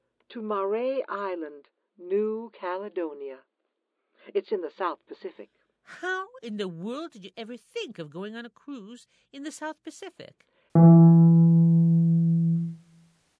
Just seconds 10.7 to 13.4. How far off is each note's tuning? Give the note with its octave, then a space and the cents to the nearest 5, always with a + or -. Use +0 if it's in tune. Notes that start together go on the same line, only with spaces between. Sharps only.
E3 +15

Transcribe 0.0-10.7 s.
To Maré Island, New Caledonia. It's in the South Pacific. How in the world did you ever think of going on a cruise in the South Pacific?